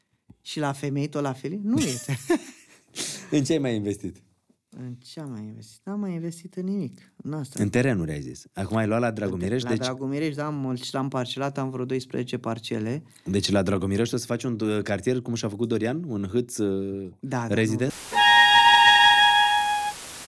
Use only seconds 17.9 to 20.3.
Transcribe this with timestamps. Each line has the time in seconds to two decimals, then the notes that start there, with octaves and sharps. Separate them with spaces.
18.15 G#5 A#5